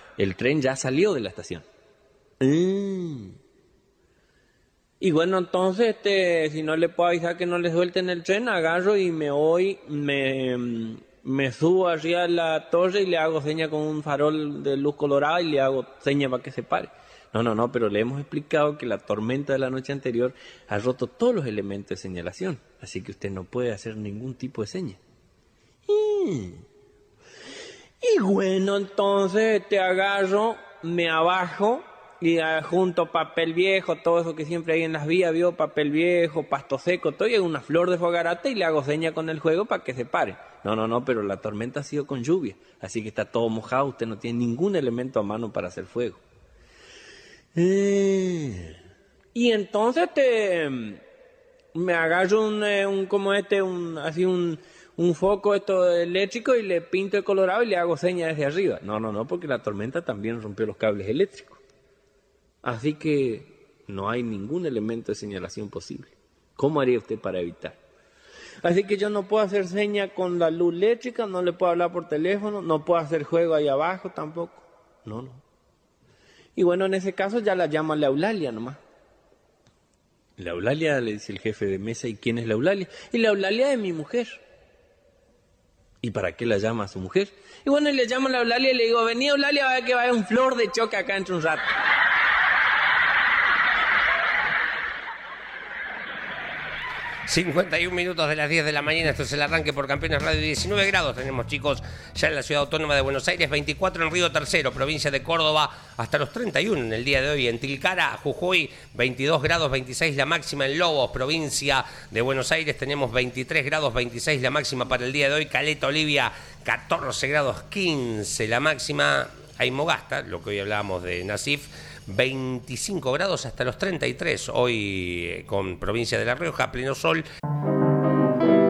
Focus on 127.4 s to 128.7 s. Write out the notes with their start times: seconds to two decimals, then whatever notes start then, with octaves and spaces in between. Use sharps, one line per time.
127.43 D3
127.62 G3 C4 D#4
127.82 D3
128.01 G3 C4 D#4
128.21 B2
128.40 G3 B3 E4